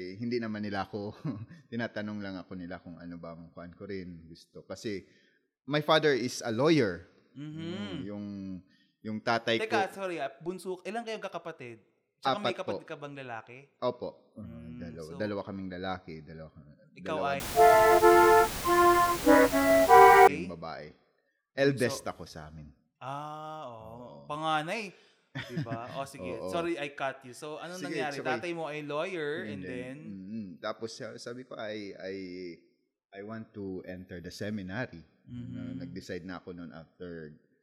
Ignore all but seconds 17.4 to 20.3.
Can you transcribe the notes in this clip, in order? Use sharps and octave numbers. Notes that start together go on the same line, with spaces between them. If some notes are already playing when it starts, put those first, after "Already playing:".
F4 A4 E5 F5
F4 A4
F4 C6
C#4 D#4 B4 D5
C#4 E5
G4 A#4 F#5 B5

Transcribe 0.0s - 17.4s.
hindi naman nila ako, tinatanong lang ako nila kung ano ba ang kuan ko rin gusto. Kasi, my father is a lawyer. Mhm. Mm, Yung, yung tatay ko, Teka, sorry ah, bunso, ilang kayong kakapatid? Tsaka may Apat po. kapatid ka bang lalaki? Opo. Uh, Mm, dalawa, so- dalawa kaming lalaki, dalawa, Ikaw dalawa ay?